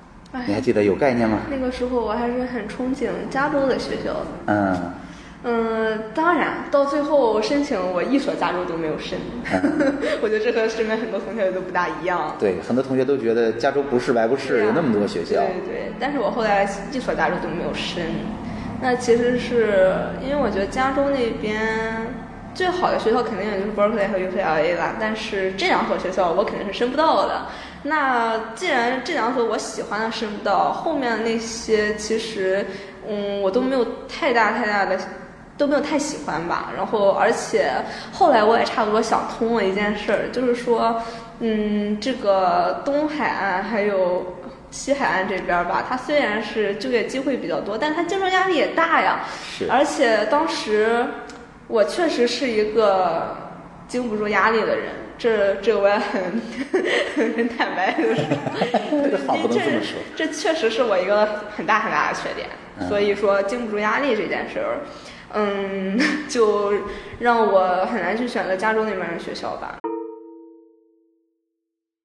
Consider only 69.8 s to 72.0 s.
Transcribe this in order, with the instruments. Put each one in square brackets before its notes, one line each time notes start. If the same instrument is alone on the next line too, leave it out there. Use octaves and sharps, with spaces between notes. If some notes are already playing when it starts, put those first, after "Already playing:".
[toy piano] E4 A4 A#4 A#5